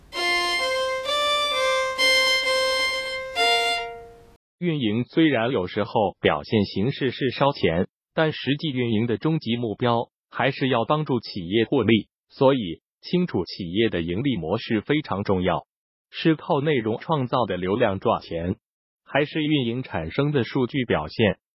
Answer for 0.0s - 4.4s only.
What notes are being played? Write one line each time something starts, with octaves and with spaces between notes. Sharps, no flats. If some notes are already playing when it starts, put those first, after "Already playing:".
F4 C6
C5
D5 D6
C5
C5 C6
C5 C6
C5
A#4 F5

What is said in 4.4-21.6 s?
运营虽然有时候表现形式是烧钱。但实际运营的终极目标还是要帮助企业获利，所以清楚企业的盈利模式非常重要。是靠内容创造的流量赚钱，还是运营产生的数据表现，